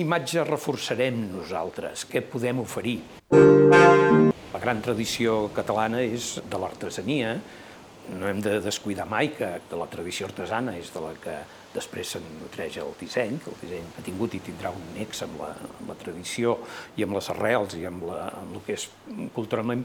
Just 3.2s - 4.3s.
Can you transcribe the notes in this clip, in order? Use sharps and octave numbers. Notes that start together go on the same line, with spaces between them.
D3 F3 G3 D4 G4 A#4
F3
D#3 A#3 D#4 G4